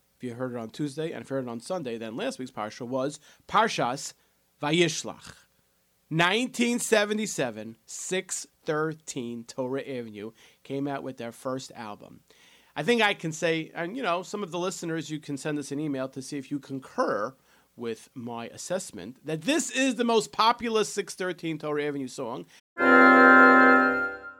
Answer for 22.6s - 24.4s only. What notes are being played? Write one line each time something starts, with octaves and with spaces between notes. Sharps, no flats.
C#2 G2 C4 F4 C5 F6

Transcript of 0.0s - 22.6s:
if you heard it on Tuesday and if you heard it on Sunday, then last week's Parsha was Parshas Vayishlach. 1977, 613 Torah Avenue came out with their first album. I think I can say, and you know, some of the listeners, you can send us an email to see if you concur with my assessment that this is the most popular 613 Torah Avenue song.